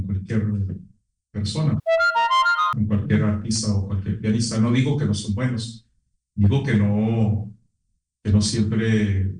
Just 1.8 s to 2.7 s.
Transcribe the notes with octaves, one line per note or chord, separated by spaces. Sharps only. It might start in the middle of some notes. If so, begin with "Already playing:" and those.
E5
F6
A#5
C6
F6
D#6